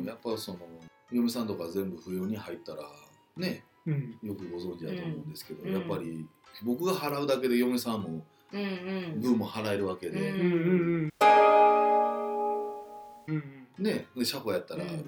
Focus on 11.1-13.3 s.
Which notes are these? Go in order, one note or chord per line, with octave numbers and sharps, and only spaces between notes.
A#3 D4 G#4 D#5